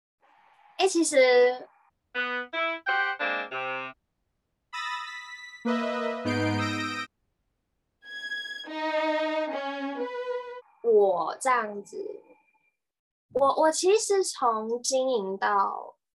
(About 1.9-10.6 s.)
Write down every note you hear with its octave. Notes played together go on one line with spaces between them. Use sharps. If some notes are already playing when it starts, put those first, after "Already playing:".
B3
E4
G4 C5 F#5 G5
G#3 A#3 C4 D4
C3
B5 D#6 E6 A6 A#6
B6
A#3 B4 D#5 E5
G#2 B3 D#4 G6 C7 D7
D#6 E6 G6 A#6 D7
G#6
D#4
C#4
B4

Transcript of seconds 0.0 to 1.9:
哎、其实